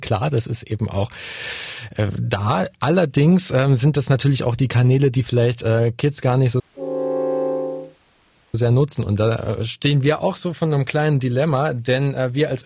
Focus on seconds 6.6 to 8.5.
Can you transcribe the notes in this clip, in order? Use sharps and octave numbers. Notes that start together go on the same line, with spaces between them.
D#3 C#4 F#4 G4 A4 C5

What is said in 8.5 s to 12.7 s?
sehr nutzen. Und da äh, stehen wir auch so von einem kleinen Dilemma, denn äh, wir als